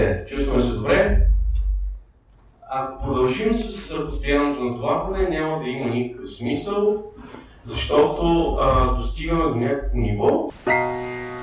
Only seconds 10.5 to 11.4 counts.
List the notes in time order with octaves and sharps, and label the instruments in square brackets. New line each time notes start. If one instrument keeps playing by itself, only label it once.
[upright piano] B2 D#5 F5 A#5 B6 C7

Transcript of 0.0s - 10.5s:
да е. Чувстваме се добре. Ако продължим с постоянното натоварване, няма да има никакъв смисъл, защото а, достигаме до някакво ниво,